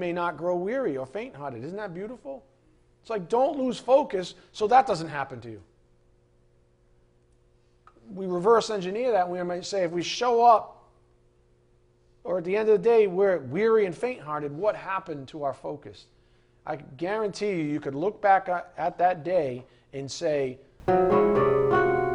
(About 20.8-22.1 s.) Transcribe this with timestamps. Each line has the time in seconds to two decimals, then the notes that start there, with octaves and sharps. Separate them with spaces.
20.88 F3 F#3
21.10 G#3 C#4 E4
21.35 C3 C#4 D5 D#5
21.71 F4 F#4 F#5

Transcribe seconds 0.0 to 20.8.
may not grow weary or faint hearted. Isn't that beautiful? It's like don't lose focus so that doesn't happen to you. We reverse engineer that. We might say if we show up, or at the end of the day, we're weary and faint hearted, what happened to our focus? I guarantee you, you could look back at that day and say,